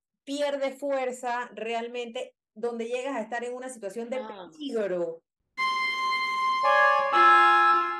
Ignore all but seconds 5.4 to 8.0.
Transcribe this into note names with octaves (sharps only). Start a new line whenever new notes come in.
C6
C#5 D5 G#5
F4 G#5 E6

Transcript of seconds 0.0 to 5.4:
pierde fuerza realmente donde llegas a estar en una situación de peligro